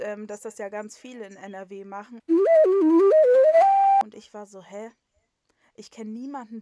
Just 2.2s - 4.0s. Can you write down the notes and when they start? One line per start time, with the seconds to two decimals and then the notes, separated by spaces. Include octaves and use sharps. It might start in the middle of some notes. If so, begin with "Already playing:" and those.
2.29 E4
2.38 G4
2.46 E5
2.56 D#5
2.65 F#4
2.72 G4
2.81 D#4
2.90 E4
3.00 G4
3.11 D#5
3.24 B4
3.35 C5
3.44 D#5
3.53 E5
3.62 G5